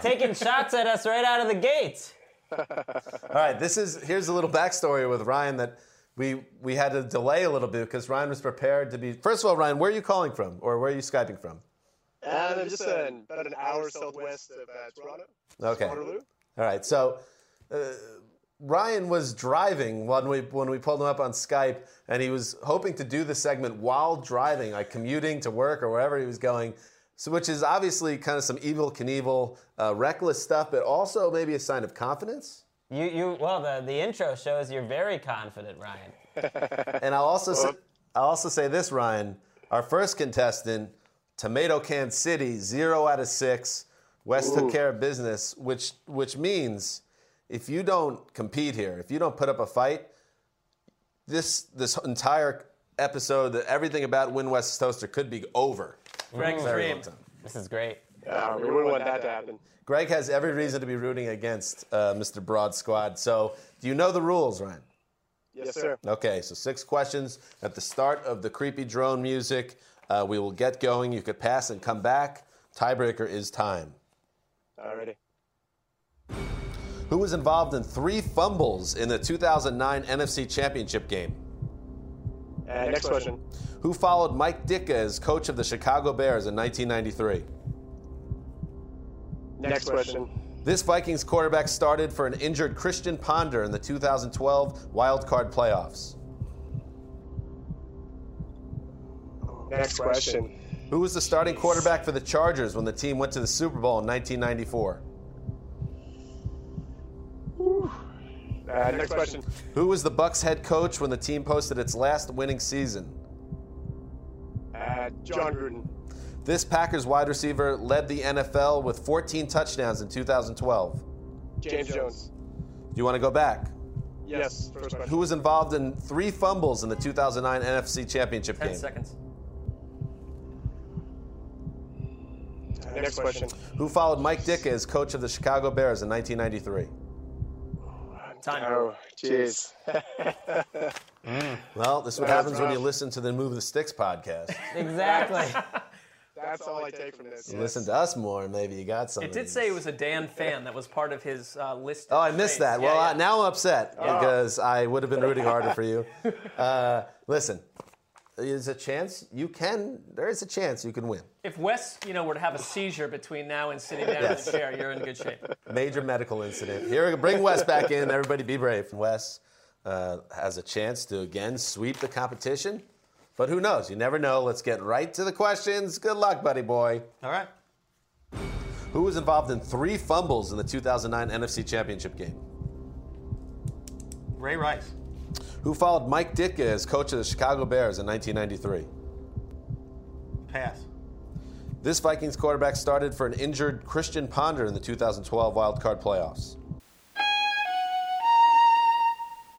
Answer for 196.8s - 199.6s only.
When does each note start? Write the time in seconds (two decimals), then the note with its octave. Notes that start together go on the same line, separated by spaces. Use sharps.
197.17 G#5
197.68 F#5
198.22 A#5